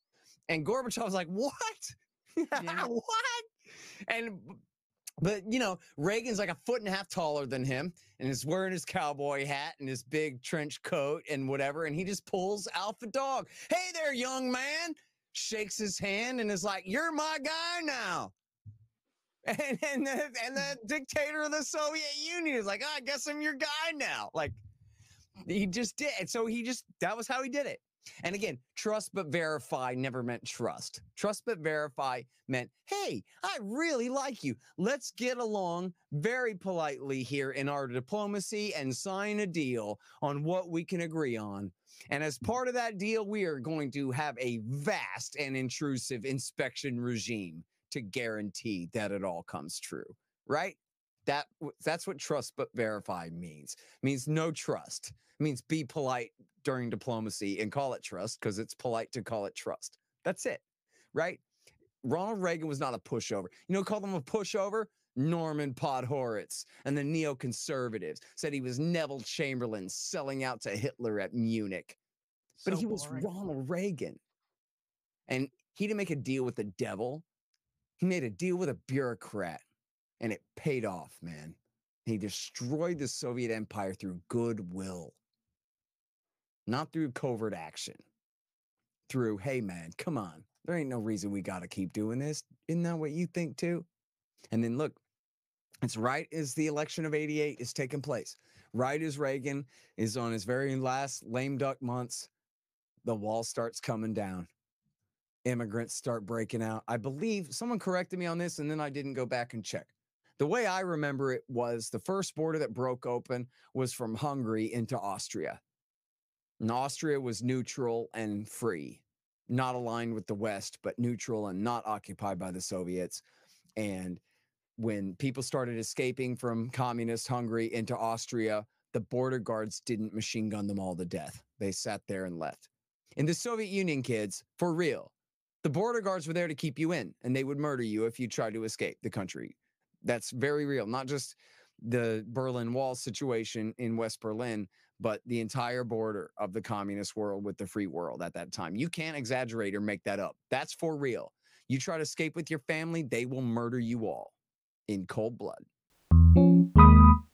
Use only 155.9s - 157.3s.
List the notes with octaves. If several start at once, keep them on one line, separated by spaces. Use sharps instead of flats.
E2
F3 C#4
D#2 G#3 A#3 B5 D#6